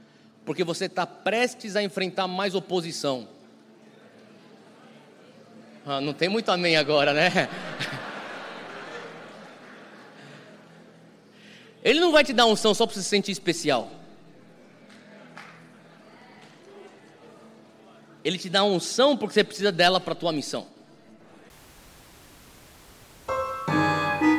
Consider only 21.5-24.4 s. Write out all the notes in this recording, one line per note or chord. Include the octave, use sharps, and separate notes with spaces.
C5 C#6 E6
G1 D#3 G#4 D5 G#5
B3 D#4 A#4 B6